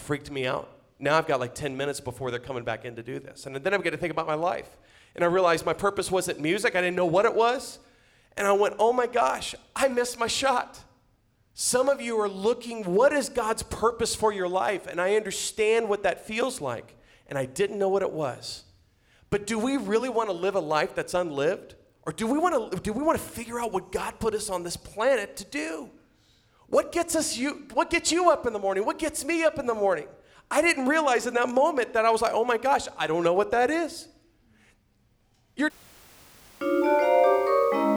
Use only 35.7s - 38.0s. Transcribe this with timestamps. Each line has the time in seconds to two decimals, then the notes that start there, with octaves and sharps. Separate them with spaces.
36.61 D4 D#4 F4 C#5
36.82 F#4 D5 A5
36.99 C5 D5 F5 A#5
37.24 G4 C#5 D6
37.47 A#4 C#5 C#6 D#6
37.72 G#3 C#4 E4 D#5 A#5 E6